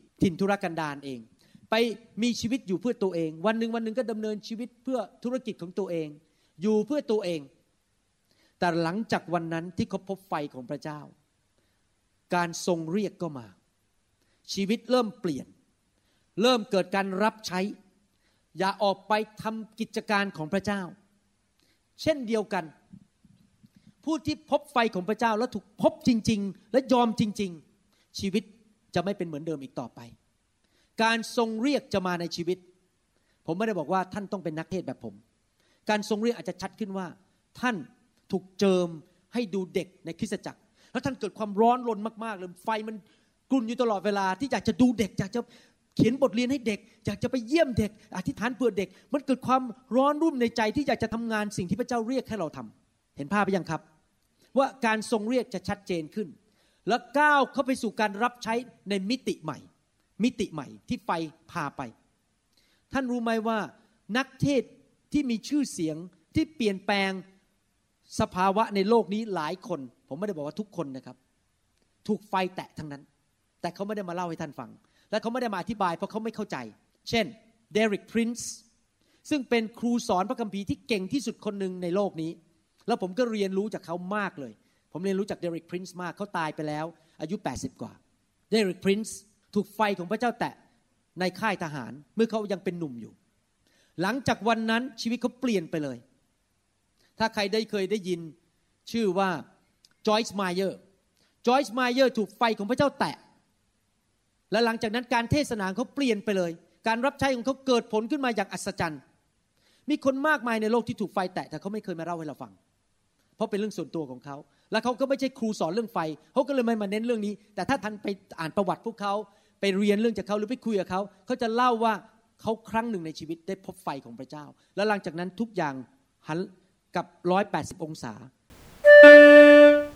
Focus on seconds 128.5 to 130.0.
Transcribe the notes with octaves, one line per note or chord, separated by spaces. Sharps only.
D5
D4